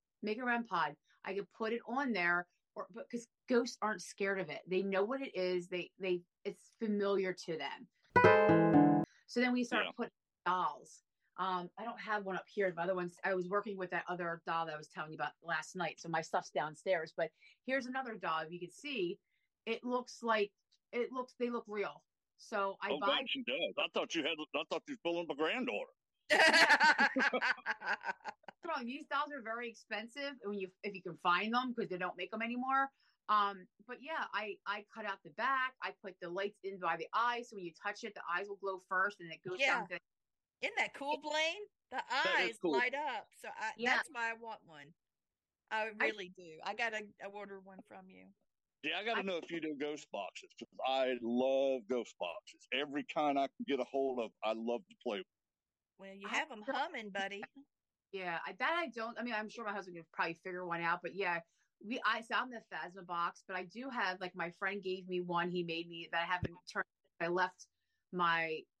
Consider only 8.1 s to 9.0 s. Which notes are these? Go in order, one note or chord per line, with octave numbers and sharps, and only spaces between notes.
B4
G#3 A4 C5
E3
D3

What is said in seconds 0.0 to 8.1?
make a REM pod. I could put it on there, or because ghosts aren't scared of it. They know what it is. They they it's familiar to them.